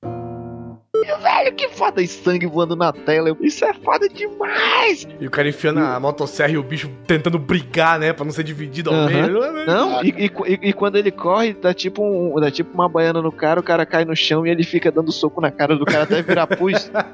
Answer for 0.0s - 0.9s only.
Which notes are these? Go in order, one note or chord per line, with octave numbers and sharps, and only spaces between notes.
E2 A#2 F4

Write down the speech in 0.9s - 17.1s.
velho, que foda! E sangue voando na tela, isso é foda demais! E o cara enfiando a motosserra e o bicho tentando brigar, né? Pra não ser dividido ao Aham. meio. Não, e, e- e- e quando ele corre, dá tipo, um, dá tipo uma baiana no cara, o cara cai no chão e ele fica dando soco na cara do cara até virar pus,